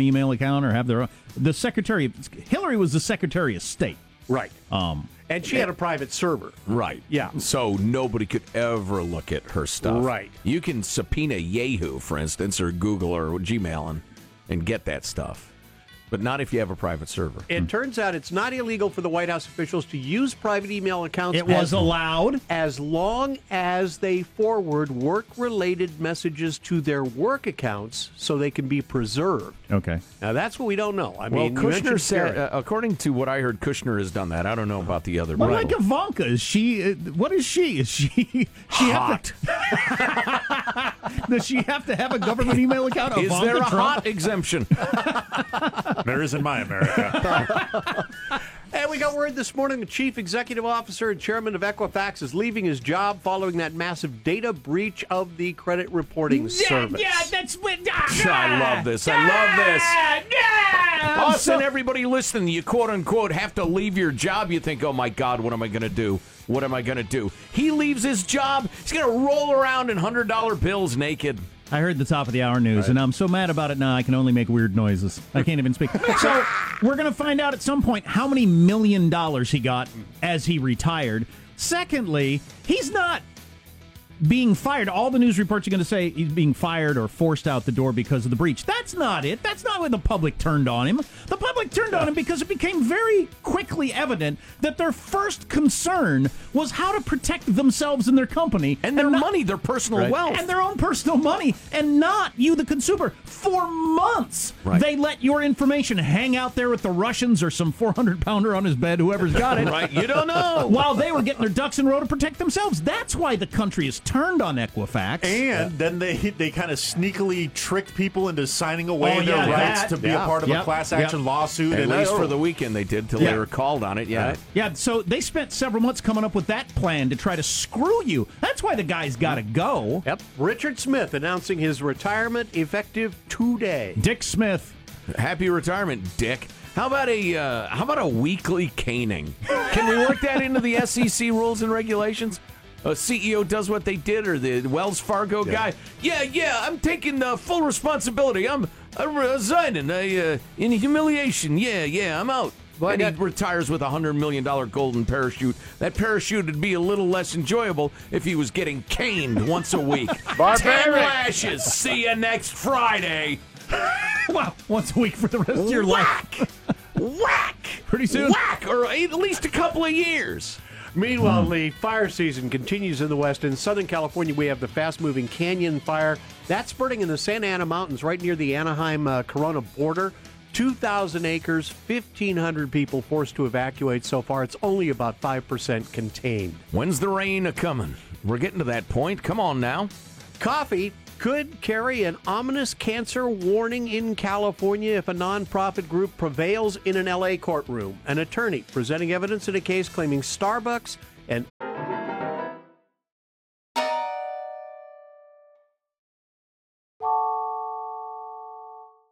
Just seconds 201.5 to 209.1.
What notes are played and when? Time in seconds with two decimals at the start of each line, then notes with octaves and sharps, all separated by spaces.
201.60 A3 C4 G4 G#4 A#4
201.75 B2 D3 E4
201.88 F#3 A3 A#3 E4
202.05 C#3 G3 A#3
202.21 E3 G3 C4 D#4 A#4
202.36 B3 E4
203.76 D5 D#5 F#5 A#5
207.00 A4 F#5 A5 C#6 D6